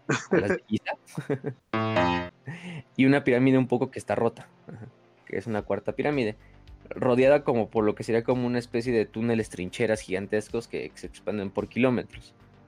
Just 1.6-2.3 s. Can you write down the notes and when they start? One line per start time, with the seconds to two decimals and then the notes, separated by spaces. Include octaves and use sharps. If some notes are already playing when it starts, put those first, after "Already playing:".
1.73 A2
1.96 F2 D#5